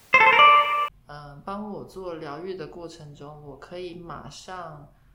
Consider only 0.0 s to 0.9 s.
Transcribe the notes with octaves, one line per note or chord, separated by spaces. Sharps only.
C5
A4
C5
A#4
D5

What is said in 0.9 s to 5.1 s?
嗯帮我做疗愈的过程中，我可以马上